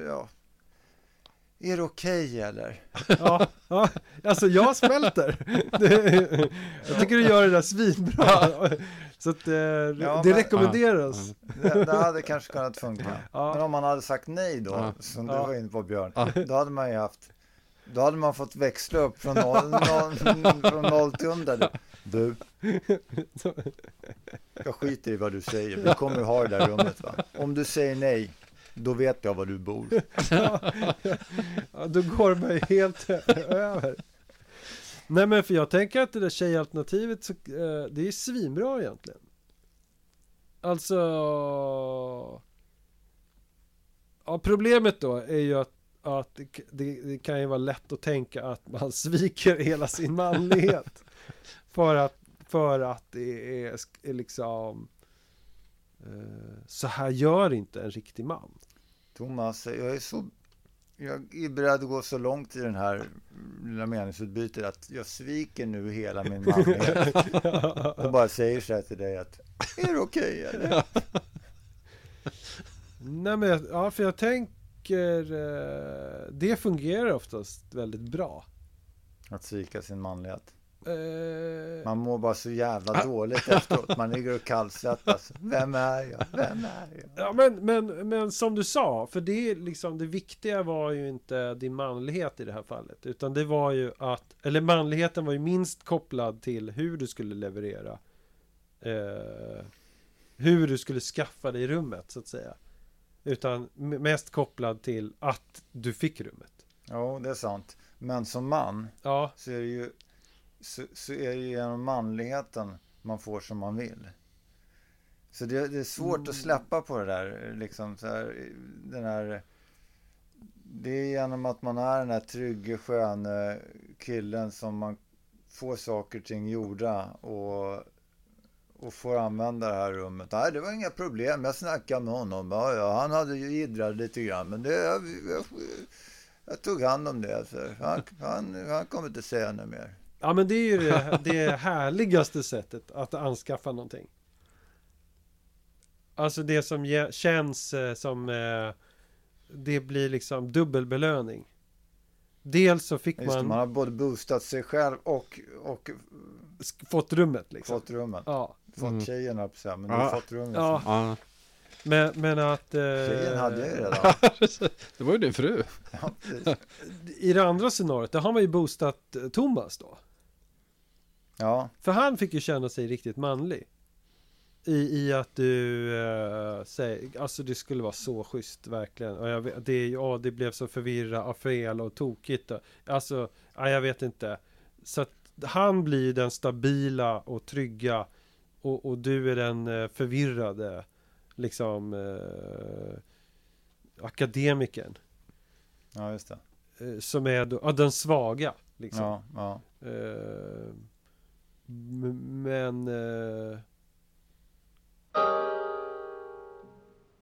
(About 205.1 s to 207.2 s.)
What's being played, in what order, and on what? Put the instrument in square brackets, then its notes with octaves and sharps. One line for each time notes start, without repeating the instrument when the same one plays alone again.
[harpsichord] C#4 G4 G#4 A#4 D#5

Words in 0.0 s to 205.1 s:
ja. Är det okej eller? Ja, ja, alltså jag smälter. Det, jag tycker du gör det där svinbra. Så att eh, det men- rekommenderas. Det, det hade kanske kunnat funka. Men Ja, om man hade sagt nej då, Ja. som du Ja. var inne på Björn, Ja. då hade man ju haft, då hade man fått växla upp från noll, noll, från noll till hundra. Du, jag skiter i vad du säger, vi kommer ju ha det där rummet va. Om du säger nej, då vet jag var du bor. ja, då går man ju helt över. Nej men för jag tänker att det där tjejalternativet, så, eh, det är svinbra egentligen. Alltså... Ja, problemet då är ju att, att det, det, det kan ju vara lätt att tänka att man sviker hela sin manlighet. för, att, för att det är, är liksom... eh, så här gör inte en riktig man. Thomas, jag är så, jag är beredd att gå så långt i den här lilla meningsutbytet att jag sviker nu hela min manlighet. Och bara säger så här till dig att, är det okej eller? Nej men ja, för jag tänker eh, det fungerar oftast väldigt bra. Att svika sin manlighet. Eh, Man mår bara så jävla dåligt efteråt. Man ligger och kallsvettas. Vem är jag? Vem är jag? ja, men, men, men som du sa, för det är liksom det viktiga var ju inte din manlighet i det här fallet. Utan det var ju att, eller manligheten var ju minst kopplad till hur du skulle leverera. Eh, hur du skulle skaffa dig rummet så att säga. Utan mest kopplad till att du fick rummet. Jo, det är sant. Men som man Ja, så är det ju, så, så är det ju genom manligheten man får som man vill. Så det, det är svårt att släppa på det där. Liksom så här, den här det är genom att man är den här trygga, sköna killen som man får saker och ting gjorda och, och får använda det här rummet. Nej, det var inga problem. Jag snackade med honom. Ja, ja, han hade ju idrat lite grann, men det, jag, jag, jag tog hand om det. Så han, han, han kommer inte säga något mer. Ja men det är ju det, det härligaste sättet att anskaffa någonting. Alltså det som ge, känns eh, som eh, det blir liksom dubbelbelöning. Dels så fick Just det, man, man har både boostat sig själv och, och fått rummet liksom. fått rummet. Ja, Fått Mm. tjejen säga, men Ja. du har fått rummet. Ja. Ja, men, men att... Eh, Tjejen hade jag ju redan. det var ju din fru. Ja. I det andra scenariot, där har man ju boostat eh, Thomas då. Ja, För han fick ju känna sig riktigt manlig. I, i att du eh, säger, alltså det skulle vara så schysst verkligen. Och jag det, ja, det blev så förvirrat och fel och tokigt. Och, alltså, ja, jag vet inte. Så att han blir den stabila och trygga. Och, och du är den eh, förvirrade, liksom, eh, akademikern. ja, just det. Eh, som är då, ja, den svaga, liksom. Ja, ja. Eh, men... Eh,